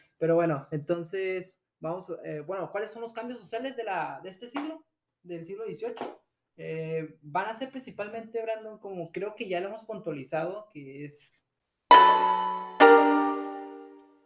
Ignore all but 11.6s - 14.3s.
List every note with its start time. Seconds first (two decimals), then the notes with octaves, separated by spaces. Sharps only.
11.91 F#3 A4 B5
12.80 D4 G4 A#4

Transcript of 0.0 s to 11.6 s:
Pero bueno, entonces, vamos, eh, bueno, ¿cuáles son los cambios sociales de, la, de este siglo? Del siglo XVIII. Eh, van a ser principalmente, Brandon, como creo que ya lo hemos puntualizado, que es,